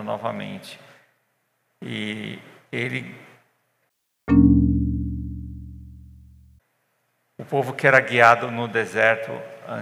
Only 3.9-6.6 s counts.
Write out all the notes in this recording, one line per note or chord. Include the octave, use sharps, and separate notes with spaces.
D2 A#2 F#3 A#3 C#4 D4